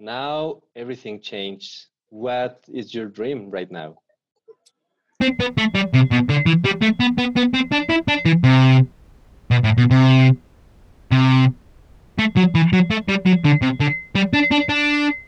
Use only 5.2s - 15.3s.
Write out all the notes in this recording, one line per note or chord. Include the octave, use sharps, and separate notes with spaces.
C4
B3
A3
G3
C3
B2
D3
E3
G3
A3
B3
B3
B3
C4
D4
E4
D4
E3
C3
B2
A2
B2
C3
C3
A3
F#3
E3
F#3
A3
G3
F#3
D3
C3
D3
G3
D4
D4
D4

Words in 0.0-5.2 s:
Now everything changed what is your dream right now?